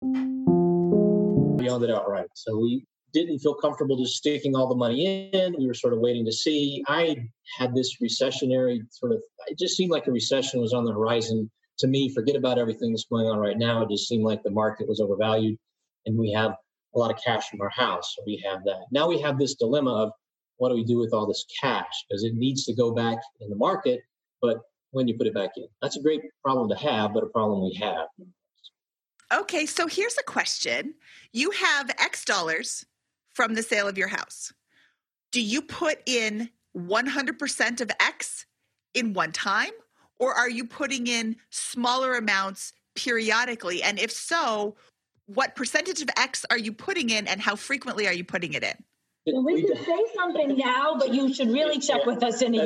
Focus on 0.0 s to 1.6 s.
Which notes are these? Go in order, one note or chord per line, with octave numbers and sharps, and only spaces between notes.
C4
F3
G#3
D3